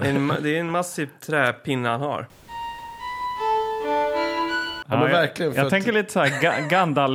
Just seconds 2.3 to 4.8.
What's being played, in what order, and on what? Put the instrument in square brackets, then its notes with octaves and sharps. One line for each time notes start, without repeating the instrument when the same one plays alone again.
[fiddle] A#5
B5
A4
D4
E4 F6
F#6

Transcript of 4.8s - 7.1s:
Ja, men jag- verkligen, för Jag att- tänker lite så här, Ga-